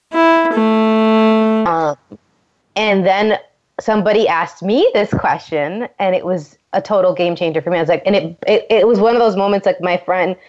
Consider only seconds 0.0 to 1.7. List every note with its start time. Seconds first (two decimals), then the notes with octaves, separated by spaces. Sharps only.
0.13 E4
0.53 A3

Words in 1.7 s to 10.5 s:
Um, and then somebody asked me this question, and it was a total game changer for me. I was like, and it, it it was one of those moments like my friend,